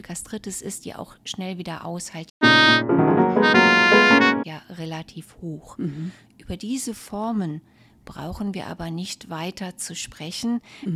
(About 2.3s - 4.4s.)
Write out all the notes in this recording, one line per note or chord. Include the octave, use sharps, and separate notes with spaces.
A#2 C#3 D#4
A#2
C#3 F3
D#3 F#3
F3 G#3
F#3 A#3
G#3 B3
D#4
F#3 A#3 F4
G#3 B3
A#3 C#4
F#4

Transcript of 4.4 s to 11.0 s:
ja relativ hoch. Mhm. Über diese Formen brauchen wir aber nicht weiter zu sprechen, mhm.